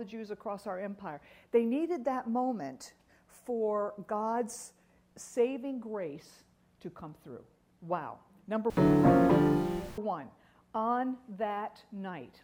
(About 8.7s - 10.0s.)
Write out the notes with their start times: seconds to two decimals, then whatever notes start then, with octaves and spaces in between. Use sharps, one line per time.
8.77 D3 E3 F#3
9.03 F3 A#3 C#4 F4
9.29 D3 F3 G3